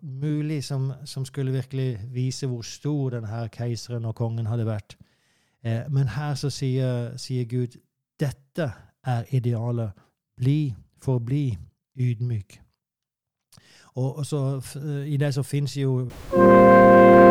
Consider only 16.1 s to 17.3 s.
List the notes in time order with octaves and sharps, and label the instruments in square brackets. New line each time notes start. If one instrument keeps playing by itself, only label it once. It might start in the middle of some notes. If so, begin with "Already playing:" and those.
[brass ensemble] A#2 G3 C4 F4 C5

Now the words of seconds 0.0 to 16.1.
mulig som, som, skulle virkelig vise hvor stor denne keiseren og kongen hadde vært. Eh, men her så sier, sier Gud dette er idealet. Bli, forbli ydmyk. Og, og så, I det så fins jo